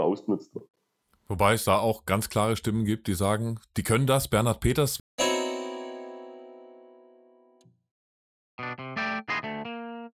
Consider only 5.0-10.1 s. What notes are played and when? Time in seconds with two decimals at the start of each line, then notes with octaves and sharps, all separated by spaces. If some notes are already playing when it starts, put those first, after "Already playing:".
5.19 B3 C4 D#4 E4 F#4 C#5
8.59 B2 D4
8.79 C3
8.96 A3 D5 E5 G5
9.28 D#2 B3 E4 G#4 D#5 C6
9.43 D2 A3
9.65 A#3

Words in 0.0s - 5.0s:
ausgenutzt wird. Wobei es da auch ganz klare Stimmen gibt, die sagen, die können das. Bernhard Peters